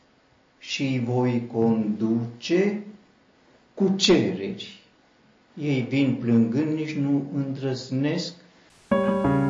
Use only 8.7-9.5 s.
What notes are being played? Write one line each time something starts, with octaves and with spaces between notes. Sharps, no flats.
G3 C#5
G3
C#3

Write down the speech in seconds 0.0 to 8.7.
și voi conduce cu cereri. Ei vin plângând, nici nu îndrăznesc